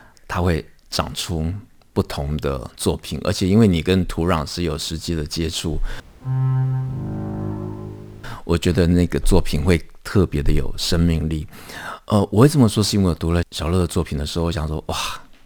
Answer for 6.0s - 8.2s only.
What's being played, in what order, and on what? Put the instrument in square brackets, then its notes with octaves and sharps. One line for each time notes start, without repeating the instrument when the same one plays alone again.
[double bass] C3
G#1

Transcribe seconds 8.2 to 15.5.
我觉得那个作品会特别的有生命力。呃，我会这么说，是因为我读了小乐的作品的时候，我想说，哇，